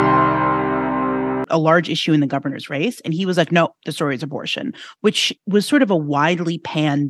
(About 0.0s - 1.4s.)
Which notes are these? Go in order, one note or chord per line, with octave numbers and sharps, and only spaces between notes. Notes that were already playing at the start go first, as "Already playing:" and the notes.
Already playing: C2 C3 D#3 G3 C6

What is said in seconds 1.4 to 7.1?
a, large issue in the governor's race. And he was like, no, the story is abortion, which was sort of a widely panned